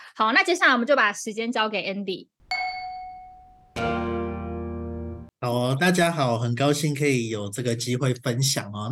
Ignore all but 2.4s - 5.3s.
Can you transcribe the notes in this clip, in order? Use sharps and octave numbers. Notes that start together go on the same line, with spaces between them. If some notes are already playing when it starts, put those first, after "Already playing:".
F#5
E2 A#2 G3 A#3 F4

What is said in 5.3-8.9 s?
好哦，大家好，很高兴可以有这个机会分享哦。